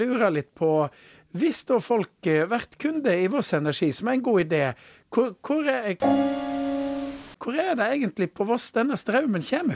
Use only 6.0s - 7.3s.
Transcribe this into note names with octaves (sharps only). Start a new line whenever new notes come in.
C#4 D4 F5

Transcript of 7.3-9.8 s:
hvor er det egentlig på Voss denne strømmen kommer